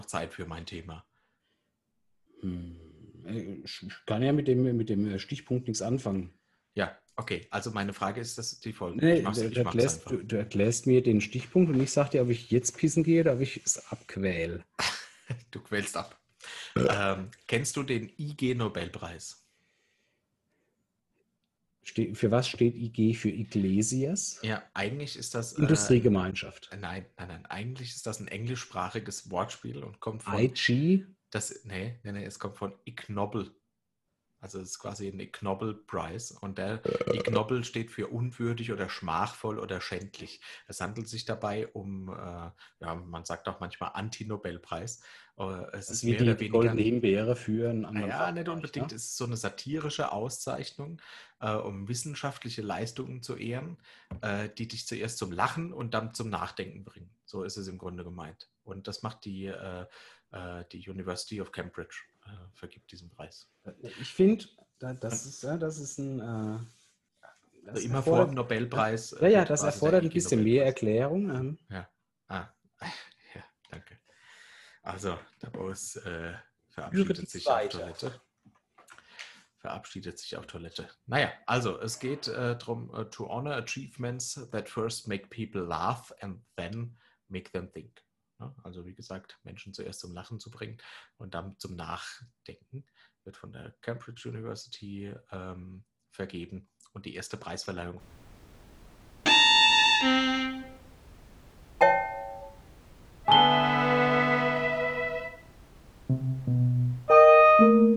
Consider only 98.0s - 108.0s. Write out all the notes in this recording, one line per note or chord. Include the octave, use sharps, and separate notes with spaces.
A5 A#5
C4
C#5 E5 G5 A5
D3 B3 B4 E5 G#5 A5 G7
C3
B2
A#4 D#5 G5
A3 A#3 A#4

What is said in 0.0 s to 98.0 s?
Zeit für mein Thema? Hm. Ich kann ja mit dem, mit dem Stichpunkt nichts anfangen. Ja, okay, also meine Frage ist, das die folgende. Nee, du, du, erklärst, du, du erklärst mir den Stichpunkt und ich sage dir, ob ich jetzt pissen gehe oder ob ich es abquäl. Du quälst ab. ähm, kennst du den IG Nobelpreis? Ste für was steht IG für Iglesias? Ja, eigentlich ist das. Industriegemeinschaft. Äh, nein, nein, nein. Eigentlich ist das ein englischsprachiges Wortspiel und kommt von. IG? Das, nee, nee, nee, es kommt von Ig Nobel. Also es ist quasi ein Ig Nobel Prize und der Ig Nobel steht für unwürdig oder schmachvoll oder schändlich. Es handelt sich dabei um, äh, ja, man sagt auch manchmal Anti-Nobelpreis. Äh, es Das ist mehr die, oder weniger. goldene Himbeere für einen anderen Naja, Fachbereich, nicht unbedingt. ne? Es ist so eine satirische Auszeichnung, äh, um wissenschaftliche Leistungen zu ehren, äh, die dich zuerst zum Lachen und dann zum Nachdenken bringen. So ist es im Grunde gemeint. Und das macht die, äh, äh, die University of Cambridge, äh, vergibt diesen Preis. Ich finde, das ist, ja, das ist ein. Äh, das Also immer vor dem Nobelpreis. ja, äh, ja, wird das erfordert der ein bisschen mehr. Erklärung. Ähm, Ah, ja, danke. Also, der Boris äh, verabschiedet sich auf. Toilette. Verabschiedet sich auf Toilette. Naja, also es geht äh, darum, äh, to honor achievements that first make people laugh and then make them think. Ja, also wie gesagt, Menschen zuerst zum Lachen zu bringen und dann zum Nachdenken wird von der Cambridge University ähm, vergeben und die erste Preisverleihung